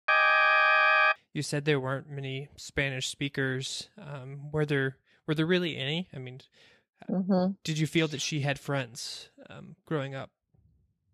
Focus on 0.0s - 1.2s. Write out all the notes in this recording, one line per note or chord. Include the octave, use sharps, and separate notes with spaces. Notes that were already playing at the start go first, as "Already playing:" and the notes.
D#5 G5 G#5 D6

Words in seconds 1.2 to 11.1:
You said there weren't many Spanish speakers. Um, were there were there really any? I mean, mm-hmm. did you feel that she had friends um, growing up?